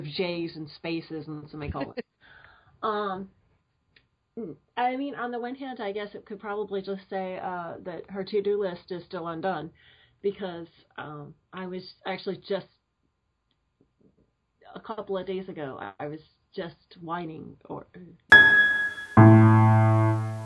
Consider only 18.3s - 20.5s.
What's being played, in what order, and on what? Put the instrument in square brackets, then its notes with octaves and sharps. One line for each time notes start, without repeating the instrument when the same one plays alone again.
[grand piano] G#6
A2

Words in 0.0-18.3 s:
J's and spaces and some semicolons. um, I mean, on the one hand, I guess it could probably just say uh, that her to-do list is still undone, because um, I was actually just a couple of days ago. I was just whining or